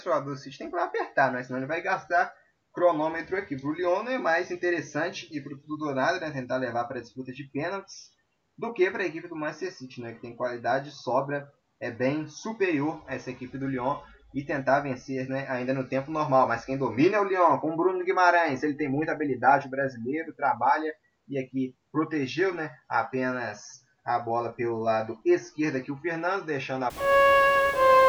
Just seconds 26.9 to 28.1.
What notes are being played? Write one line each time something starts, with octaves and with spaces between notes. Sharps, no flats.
C#5
C5